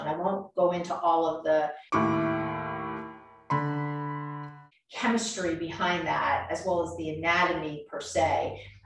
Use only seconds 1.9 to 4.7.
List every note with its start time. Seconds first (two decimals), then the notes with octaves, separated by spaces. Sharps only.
1.92 D#2 A2 E4 C#6 D6
3.50 D3 B5 C6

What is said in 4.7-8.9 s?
chemistry behind that, as well as the anatomy per se